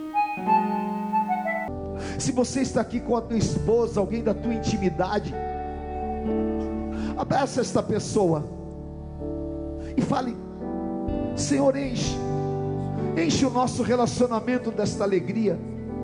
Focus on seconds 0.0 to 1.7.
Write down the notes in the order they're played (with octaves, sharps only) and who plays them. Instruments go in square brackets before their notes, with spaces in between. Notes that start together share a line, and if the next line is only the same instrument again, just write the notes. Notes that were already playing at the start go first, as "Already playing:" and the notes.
Already playing: [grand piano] D#4
[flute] G#5
[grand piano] F#3
[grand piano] G#3 [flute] A5
[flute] A5
F#5
E5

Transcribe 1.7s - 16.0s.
Se você está aqui com a tua esposa, alguém da tua intimidade, abraça esta pessoa e fale: Senhor, enche, enche o nosso relacionamento desta alegria,